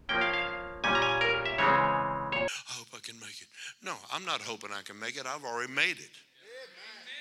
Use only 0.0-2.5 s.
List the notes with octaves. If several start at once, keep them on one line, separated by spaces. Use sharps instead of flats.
F3 A#3 C#4 G5
F5
F5
A#2 G3 C#4 G#5
A#5
G#5
A#4
E5
C#3 E3 G#3 C4 C#5
A#2 C#5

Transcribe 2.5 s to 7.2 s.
I hope I can make it. No, I'm not hoping I can make it. I've already made it.